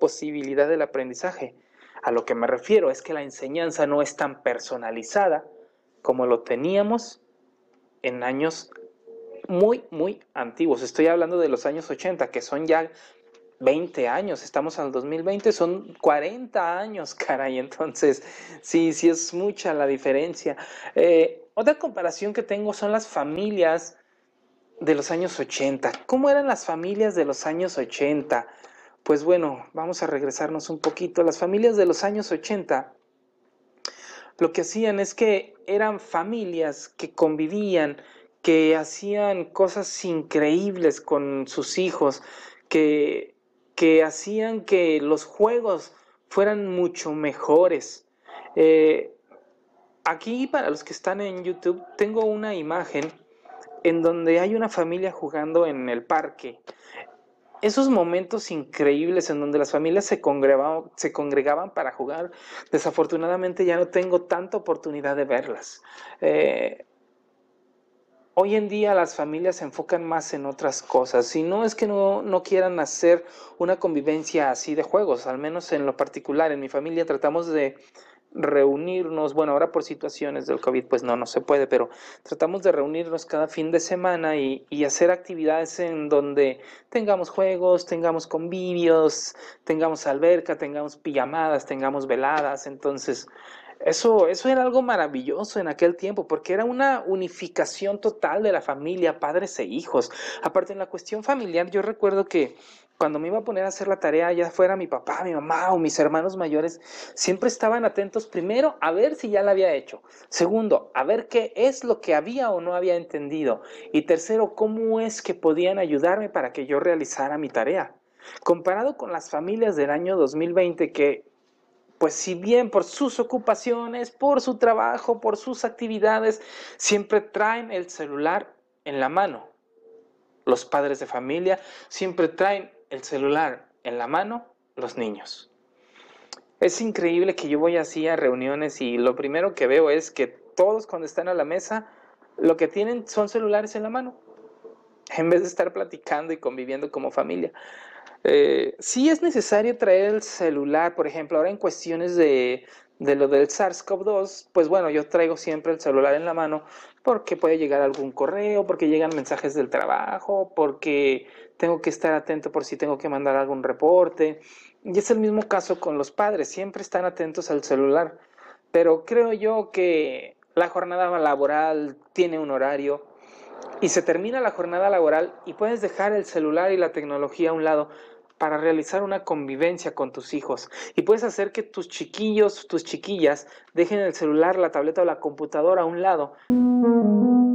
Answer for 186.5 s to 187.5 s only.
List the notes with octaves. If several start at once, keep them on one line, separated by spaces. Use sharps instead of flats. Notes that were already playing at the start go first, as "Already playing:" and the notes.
Already playing: B3
A#3
G#3
B3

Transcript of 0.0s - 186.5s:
posibilidad del aprendizaje. A lo que me refiero es que la enseñanza no es tan personalizada como lo teníamos en años muy, muy antiguos. Estoy hablando de los años 80, que son ya 20 años, estamos el 2020, son 40 años, caray, entonces sí, sí es mucha la diferencia. Eh, otra comparación que tengo son las familias de los años 80. ¿Cómo eran las familias de los años 80? Pues bueno, vamos a regresarnos un poquito. Las familias de los años 80 lo que hacían es que eran familias que convivían, que hacían cosas increíbles con sus hijos, que que hacían que los juegos fueran mucho mejores. Eh, aquí, para los que están en YouTube, tengo una imagen en donde hay una familia jugando en el parque. Esos momentos increíbles en donde las familias se congregaban, para jugar, desafortunadamente ya no tengo tanta oportunidad de verlas. Eh, Hoy en día las familias se enfocan más en otras cosas y no es que no, quieran hacer una convivencia así de juegos, al menos en lo particular. En mi familia tratamos de reunirnos, bueno, ahora por situaciones del COVID pues no, no se puede, pero tratamos de reunirnos cada fin de semana y, hacer actividades en donde tengamos juegos, tengamos convivios, tengamos alberca, tengamos pijamadas, tengamos veladas, entonces eso, eso era algo maravilloso en aquel tiempo, porque era una unificación total de la familia, padres e hijos. Aparte, en la cuestión familiar, yo recuerdo que cuando me iba a poner a hacer la tarea, ya fuera mi papá, mi mamá o mis hermanos mayores, siempre estaban atentos primero a ver si ya la había hecho. Segundo, a ver qué es lo que había o no había entendido. Y tercero, cómo es que podían ayudarme para que yo realizara mi tarea. Comparado con las familias del año 2020 que pues si bien por sus ocupaciones, por su trabajo, por sus actividades, siempre traen el celular en la mano. Los padres de familia siempre traen el celular en la mano, los niños. Es increíble que yo voy así a reuniones y lo primero que veo es que todos cuando están a la mesa, lo que tienen son celulares en la mano, en vez de estar platicando y conviviendo como familia. Eh, sí es necesario traer el celular, por ejemplo, ahora en cuestiones de, de lo del SARS-CoV-2, pues bueno, yo traigo siempre el celular en la mano porque puede llegar algún correo, porque llegan mensajes del trabajo, porque tengo que estar atento por si tengo que mandar algún reporte. Y es el mismo caso con los padres, siempre están atentos al celular. Pero creo yo que la jornada laboral tiene un horario y se termina la jornada laboral y puedes dejar el celular y la tecnología a un lado para realizar una convivencia con tus hijos. Y puedes hacer que tus chiquillos, tus chiquillas, dejen el celular, la tableta o la computadora a un lado